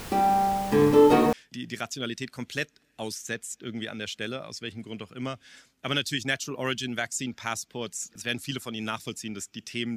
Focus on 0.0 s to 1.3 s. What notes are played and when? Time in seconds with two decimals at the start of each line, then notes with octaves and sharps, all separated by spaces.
0.12 G3 G4
0.72 G#2 D3
0.92 D4 A4
1.10 D#2 D#3 F#4 A#4 D#5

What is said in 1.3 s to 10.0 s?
die, die Rationalität komplett aussetzt, irgendwie an der Stelle, aus welchem Grund auch immer. Aber natürlich Natural Origin Vaccine Passports, es werden viele von Ihnen nachvollziehen, dass die Themen,